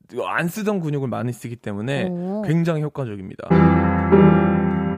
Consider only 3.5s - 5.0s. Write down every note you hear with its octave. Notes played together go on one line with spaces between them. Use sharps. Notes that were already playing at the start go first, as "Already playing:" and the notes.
Already playing: F2 E3 G3
E3 G3